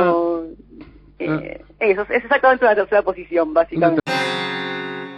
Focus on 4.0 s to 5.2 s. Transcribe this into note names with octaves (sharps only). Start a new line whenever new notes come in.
C#3 F#3 C4